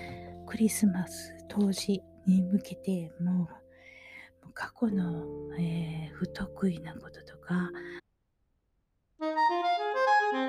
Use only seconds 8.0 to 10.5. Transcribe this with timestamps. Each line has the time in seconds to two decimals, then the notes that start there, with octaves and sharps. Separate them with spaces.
9.21 D#4
9.36 A#5
9.50 F4
9.63 F5
9.79 G#4
9.94 C5
10.07 G#5
10.21 G#4
10.32 C4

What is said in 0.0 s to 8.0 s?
クリスマス当時に向けて、もう、過去の、えー、不得意なこととか、